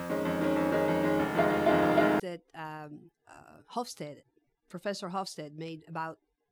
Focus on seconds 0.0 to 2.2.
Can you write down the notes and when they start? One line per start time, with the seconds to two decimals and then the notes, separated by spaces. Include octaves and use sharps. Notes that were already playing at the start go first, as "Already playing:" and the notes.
Already playing: F2
0.10 D#3 G#3 C#4
0.25 F2
0.41 D#3 G#3 C#4
0.56 F2
0.72 D#3 G#3 C#4
0.88 F2
1.03 D#3 G#3 C#4
1.19 F1
1.35 F2 D#3 G#3 F4
1.50 F1
1.66 F2 D#3 G#3 F4
1.82 F1
1.97 D#3 G#3 F4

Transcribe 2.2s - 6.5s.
that um, uh, Hofstede, Professor Hofstede, made about